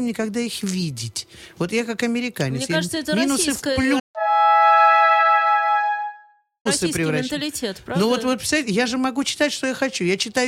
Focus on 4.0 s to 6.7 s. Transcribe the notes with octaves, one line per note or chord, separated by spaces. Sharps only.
E5 G#5